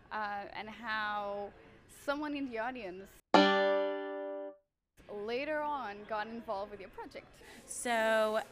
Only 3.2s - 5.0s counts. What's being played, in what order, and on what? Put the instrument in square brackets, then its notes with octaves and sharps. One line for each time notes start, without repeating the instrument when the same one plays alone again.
[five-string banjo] G3 D4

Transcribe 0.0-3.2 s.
uh, and how someone in the audience